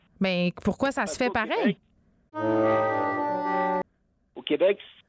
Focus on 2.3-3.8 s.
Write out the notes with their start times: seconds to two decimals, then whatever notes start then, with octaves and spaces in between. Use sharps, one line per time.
2.35 A2 D#4
2.63 G4
2.90 G2 D4
3.08 A#2
3.17 D4
3.27 F#3
3.45 F#3 G4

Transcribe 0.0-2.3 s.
Mais pourquoi ça se fait pareil?